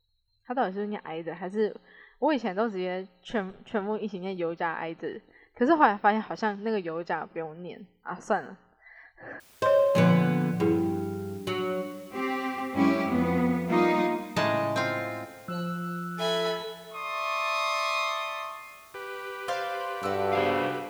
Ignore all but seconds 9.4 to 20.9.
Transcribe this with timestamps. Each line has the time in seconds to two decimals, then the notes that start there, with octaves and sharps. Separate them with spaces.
9.62 C5 C#5 D#5
9.95 A#2 D3 F3 B3
10.60 G2 E4 G#4
11.47 F#3
12.14 C4 G4
12.74 F#2 G#3 C#4 E4 G4
13.09 F2 B3
13.69 G3 A#3 D#4 F4
14.36 A2 C#3 G#3 D#5 A5
14.76 C4 F4
15.48 F3 E6 F#6
16.19 A4 E5 G#5 B5
16.92 D5 E5 A5 C6 C#6 D#6
18.94 G4 B4
19.48 C5 D5 F5
20.03 G2 F#4 A4
20.33 G#4 C5 F5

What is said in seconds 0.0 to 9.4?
他到底是念 either 还是 我以前都直接全全部一起念尤加 either，可是后来发现好像那个尤加不用念啊，算了。